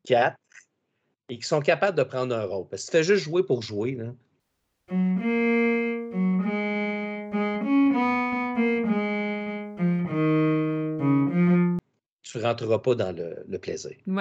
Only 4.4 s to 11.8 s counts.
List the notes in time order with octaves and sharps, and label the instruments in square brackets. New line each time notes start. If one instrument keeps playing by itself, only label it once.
[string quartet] F#3
A#3
F#3
G#3
G#3
C#4
B3
A#3
G#3
F3
D#3
C#3
F3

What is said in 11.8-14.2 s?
tu ne rentreras pas dans le, plaisir.